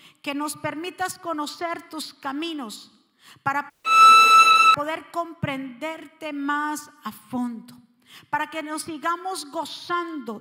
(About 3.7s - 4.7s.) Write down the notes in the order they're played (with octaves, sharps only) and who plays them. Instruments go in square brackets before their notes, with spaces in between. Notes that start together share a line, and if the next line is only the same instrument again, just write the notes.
[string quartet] E6